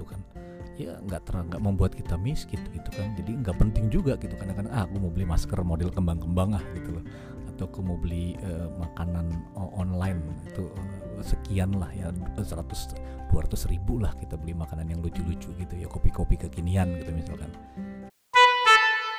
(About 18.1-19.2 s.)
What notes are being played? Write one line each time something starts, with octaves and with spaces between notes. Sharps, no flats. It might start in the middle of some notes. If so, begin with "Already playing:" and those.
B4
A4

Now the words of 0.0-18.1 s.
kan. Ya nggak ter nggak membuat kita miskin gitu kan. Jadi nggak penting juga gitu. Kadang-kadang ah aku mau beli masker model kembang-kembang ah gitu loh. Atau aku mau beli uh, makanan online itu uh, sekian lah ya 100 200 ribu lah kita beli makanan yang lucu-lucu gitu ya kopi-kopi kekinian gitu misalkan.